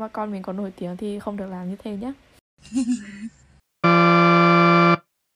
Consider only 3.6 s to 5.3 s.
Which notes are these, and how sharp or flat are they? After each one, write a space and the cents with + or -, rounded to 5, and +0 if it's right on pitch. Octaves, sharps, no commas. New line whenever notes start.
F3 -30 D5 +0